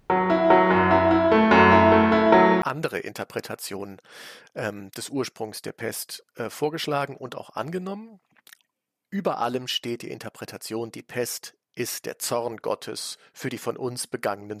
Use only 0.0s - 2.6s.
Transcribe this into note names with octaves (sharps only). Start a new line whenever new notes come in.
F#3
E4
F#3
F#2
E4
E4
A3
F#2
E4
A3
E4
F#3